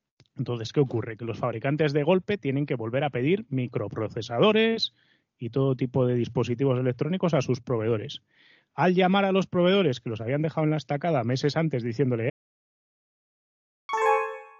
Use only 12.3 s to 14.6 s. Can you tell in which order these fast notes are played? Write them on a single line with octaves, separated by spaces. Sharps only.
C#6 A4 A5 C5 G#5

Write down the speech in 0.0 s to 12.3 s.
Entonces, ¿qué ocurre? Que los fabricantes de golpe tienen que volver a pedir microprocesadores y todo tipo de dispositivos electrónicos a sus proveedores. Al llamar a los proveedores que los habían dejado en la estacada meses antes diciéndole,